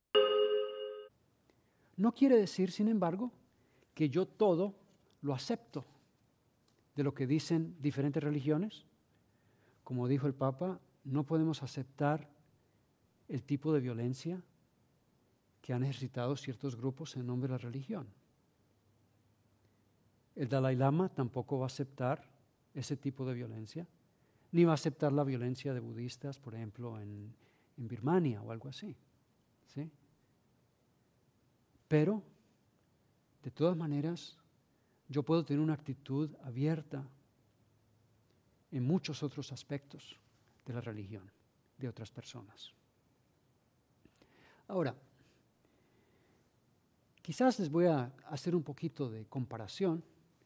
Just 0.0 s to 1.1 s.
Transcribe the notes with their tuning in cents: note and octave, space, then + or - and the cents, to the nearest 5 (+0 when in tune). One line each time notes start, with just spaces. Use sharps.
G#4 +25 C5 +0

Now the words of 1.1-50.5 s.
no quiere decir, sin embargo, que yo todo lo acepto de lo que dicen diferentes religiones. Como dijo el Papa, no podemos aceptar el tipo de violencia que han ejercitado ciertos grupos en nombre de la religión. El Dalai Lama tampoco va a aceptar ese tipo de violencia, ni va a aceptar la violencia de budistas, por ejemplo, en, en Birmania o algo así. ¿sí? Pero, de todas maneras, yo puedo tener una actitud abierta en muchos otros aspectos de la religión de otras personas. Ahora, quizás les voy a hacer un poquito de comparación